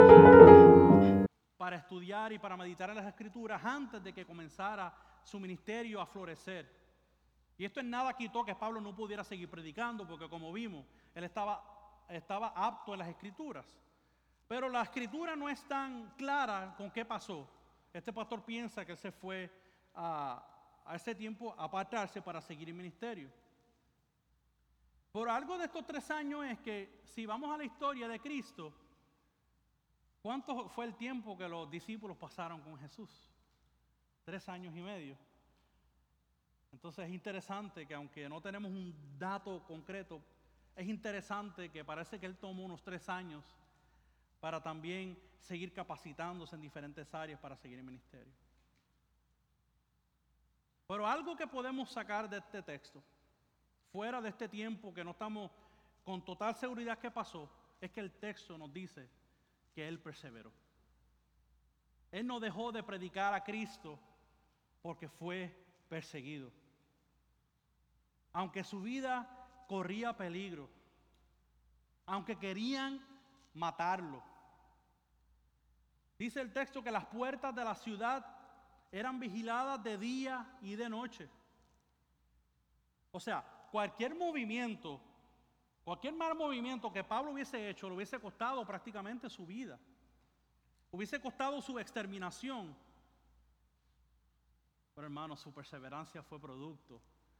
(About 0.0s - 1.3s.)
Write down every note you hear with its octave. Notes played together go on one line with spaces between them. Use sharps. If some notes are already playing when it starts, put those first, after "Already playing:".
Already playing: F#2 A4 B4
G#4 A#4
F#2
B4
A#4
F2 A4
G#4 A#4
F2
G2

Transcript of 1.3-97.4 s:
para estudiar y para meditar en las escrituras antes de que comenzara su ministerio a florecer. Y esto en nada quitó que Pablo no pudiera seguir predicando, porque como vimos, él estaba, estaba apto en las escrituras. Pero la escritura no es tan clara con qué pasó. Este pastor piensa que se fue a, a ese tiempo a apartarse para seguir el ministerio. Por algo de estos tres años es que si vamos a la historia de Cristo, ¿cuánto fue el tiempo que los discípulos pasaron con Jesús? Tres años y medio. Entonces es interesante que aunque no tenemos un dato concreto, es interesante que parece que él tomó unos tres años para también seguir capacitándose en diferentes áreas para seguir el ministerio. Pero algo que podemos sacar de este texto, fuera de este tiempo que no estamos con total seguridad que pasó, es que el texto nos dice que él perseveró. Él no dejó de predicar a Cristo porque fue perseguido. Aunque su vida corría peligro, aunque querían matarlo. Dice el texto que las puertas de la ciudad eran vigiladas de día y de noche. O sea, cualquier movimiento, cualquier mal movimiento que Pablo hubiese hecho, le hubiese costado prácticamente su vida. Hubiese costado su exterminación. Pero hermano, su perseverancia fue producto